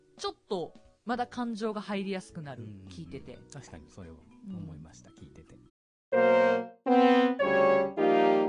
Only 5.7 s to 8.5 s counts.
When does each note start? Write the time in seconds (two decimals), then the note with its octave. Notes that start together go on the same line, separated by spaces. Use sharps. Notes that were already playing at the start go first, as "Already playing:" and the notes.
6.13 B2 F#3 A#3 A#4 C5
6.86 B3 C4
7.40 D2 C#3 G3 C#5
7.98 F3 G3 A#3 D#4 F4 G4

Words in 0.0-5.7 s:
ちょっと、まだ感情が入りやすくなる、聞いてて。確かにそれを思いました、聞いてて。